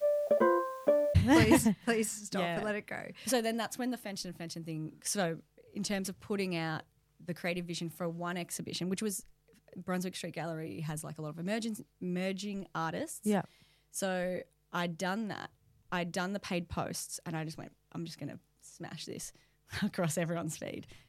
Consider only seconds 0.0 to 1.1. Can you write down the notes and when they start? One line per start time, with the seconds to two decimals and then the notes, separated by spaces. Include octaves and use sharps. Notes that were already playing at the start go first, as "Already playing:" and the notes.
Already playing: D5
0.31 D5
0.40 F4 B4 C5
0.87 D4 D5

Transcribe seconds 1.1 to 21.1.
please, please stop Yeah. and let it go. So then that's when the Fenton and Fenton thing. So in terms of putting out the creative vision for one exhibition, which was Brunswick Street Gallery has like a lot of emerging emerging artists. yeah, So I'd done that. I'd done the paid posts, and I just went, I'm just going to smash this across everyone's feed.